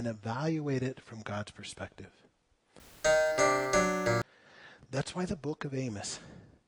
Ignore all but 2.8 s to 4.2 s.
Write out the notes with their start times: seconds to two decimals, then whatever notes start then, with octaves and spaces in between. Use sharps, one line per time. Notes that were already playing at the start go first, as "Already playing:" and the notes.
3.05 D#3 D#4
3.38 C3 D4
3.73 F#3 D4
4.06 A#2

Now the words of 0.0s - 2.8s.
evaluate it from God's perspective.